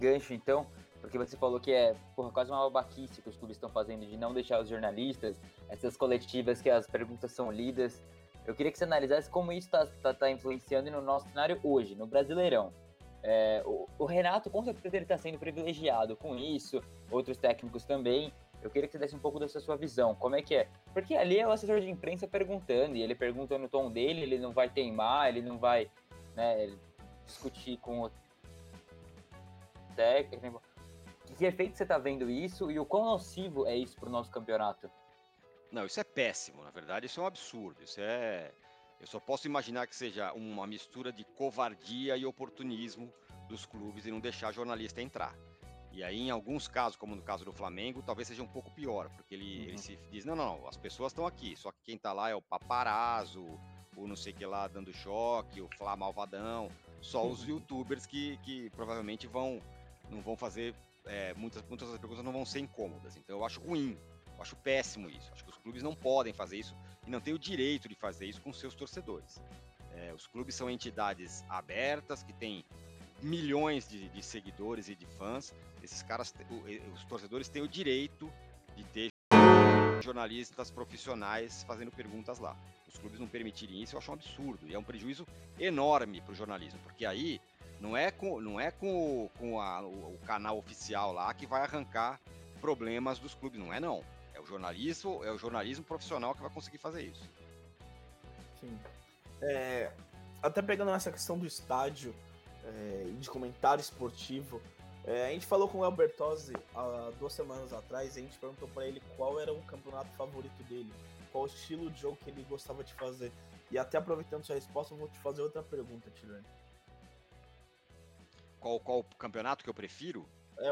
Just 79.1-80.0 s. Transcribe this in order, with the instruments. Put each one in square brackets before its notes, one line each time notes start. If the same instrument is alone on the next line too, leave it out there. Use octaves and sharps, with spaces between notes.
[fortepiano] G#2 F#3 A3